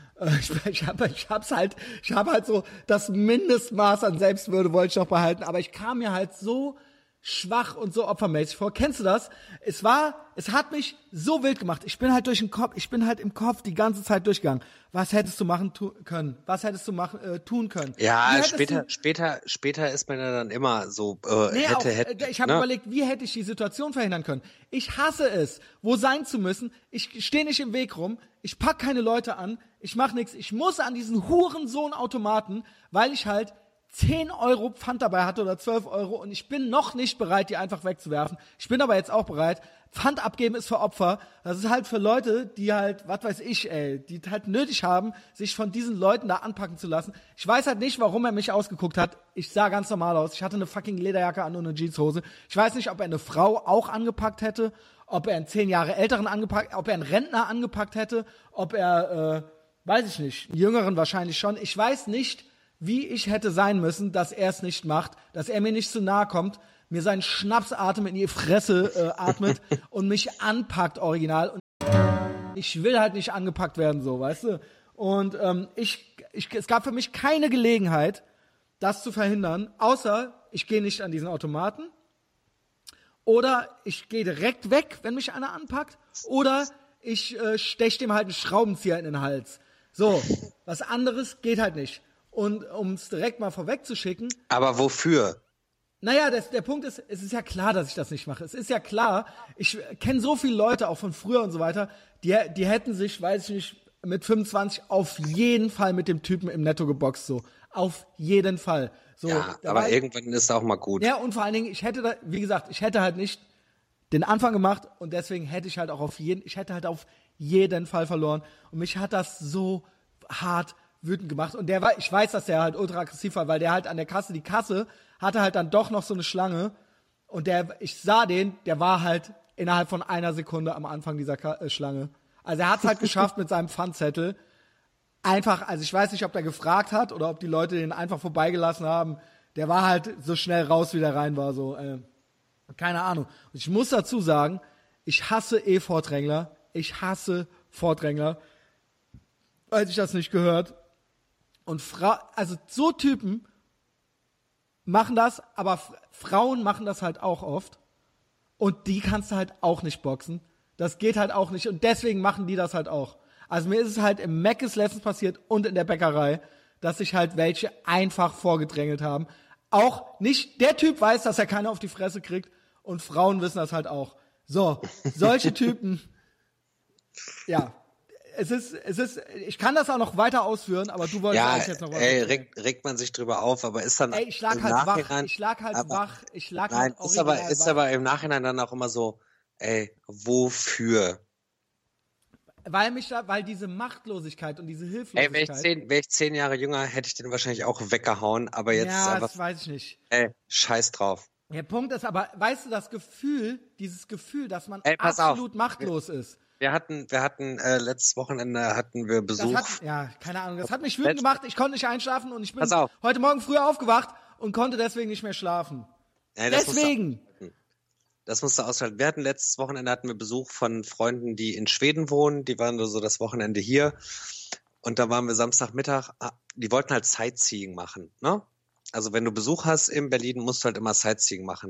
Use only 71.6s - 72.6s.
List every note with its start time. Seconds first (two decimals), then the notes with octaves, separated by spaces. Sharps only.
71.81 E2
71.86 G#2
71.92 F#2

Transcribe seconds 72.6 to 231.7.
ich will halt nicht angepackt werden so, weißt du? Und ähm, ich, ich, es gab für mich keine Gelegenheit, das zu verhindern, außer ich gehe nicht an diesen Automaten oder ich gehe direkt weg, wenn mich einer anpackt oder ich äh, stech dem halt einen Schraubenzieher in den Hals. So, was anderes geht halt nicht. Und um es direkt mal vorwegzuschicken. Aber wofür? Naja, das, der Punkt ist, es ist ja klar, dass ich das nicht mache. Es ist ja klar, ich kenne so viele Leute, auch von früher und so weiter, die, die hätten sich, weiß ich nicht, mit 25 auf jeden Fall mit dem Typen im Netto geboxt, so. Auf jeden Fall. So, ja, aber irgendwann ist es auch mal gut. Ja, und vor allen Dingen, ich hätte da, wie gesagt, ich hätte halt nicht den Anfang gemacht und deswegen hätte ich halt auch auf jeden, ich hätte halt auf jeden Fall verloren. Und mich hat das so hart wütend gemacht. Und der war, ich weiß, dass der halt ultra aggressiv war, weil der halt an der Kasse, die Kasse hatte halt dann doch noch so eine Schlange. Und der, ich sah den, der war halt innerhalb von einer Sekunde am Anfang dieser Ka äh, Schlange. Also er hat es halt geschafft mit seinem Pfandzettel. Einfach, also ich weiß nicht, ob der gefragt hat oder ob die Leute den einfach vorbeigelassen haben. Der war halt so schnell raus, wie der rein war, so, äh, keine Ahnung. Und ich muss dazu sagen, ich hasse eh Vordrängler. Ich hasse Vordrängler. Als ich das nicht gehört. Und Fra also so Typen machen das, aber Frauen machen das halt auch oft. Und die kannst du halt auch nicht boxen. Das geht halt auch nicht. Und deswegen machen die das halt auch. Also mir ist es halt im Meckes letztens passiert und in der Bäckerei, dass sich halt welche einfach vorgedrängelt haben. Auch nicht, der Typ weiß, dass er keiner auf die Fresse kriegt und Frauen wissen das halt auch. So, solche Typen, ja, es ist, es ist, ich kann das auch noch weiter ausführen, aber du wolltest Ja, eigentlich jetzt noch was ey, regt, regt man sich drüber auf, aber ist dann Ey, ich lag im halt wach, ich lag halt aber- wach, ich lag Nein, halt ist aber, ist wach. aber im Nachhinein dann auch immer so, ey, wofür? Weil mich da, weil diese Machtlosigkeit und diese Ey, wäre ich Hilflosigkeit. zehn, wär ich zehn Jahre jünger, hätte ich den wahrscheinlich auch weggehauen, aber jetzt ist ja, einfach, das weiß ich nicht. ey, scheiß drauf. Der Punkt ist aber, weißt du, das Gefühl, dieses Gefühl, dass man Ey, pass auf. absolut machtlos ist. Wir hatten, wir hatten, äh, letztes Wochenende hatten wir Besuch. hat, ja, keine Ahnung, das hat mich wütend gemacht. Ich konnte nicht einschlafen und ich bin heute Morgen früh aufgewacht und konnte deswegen nicht mehr schlafen. Ey, das musst du- deswegen. Das musste aushalten. Wir hatten letztes Wochenende hatten wir Besuch von Freunden, die in Schweden wohnen. Die waren so das Wochenende hier. Und da waren wir Samstagmittag. ah, Die wollten halt Sightseeing machen, ne? Also wenn du Besuch hast in Berlin, musst du halt immer Sightseeing machen.